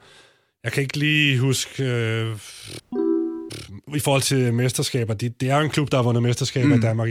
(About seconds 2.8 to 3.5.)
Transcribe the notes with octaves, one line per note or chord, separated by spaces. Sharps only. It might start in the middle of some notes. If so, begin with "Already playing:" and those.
B3 E4 G4